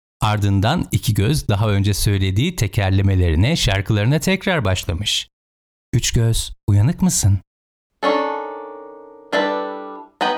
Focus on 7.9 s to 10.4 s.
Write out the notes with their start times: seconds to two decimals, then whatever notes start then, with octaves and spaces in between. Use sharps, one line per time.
8.03 D#3 C#4 D4 A4
9.32 G3 D4 E4 A4 B4
10.21 B3 D#4 B4 G5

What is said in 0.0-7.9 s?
Ardından iki göz daha önce söylediği tekerlemelerine, şarkılarına tekrar başlamış. Üç göz, uyanık mısın?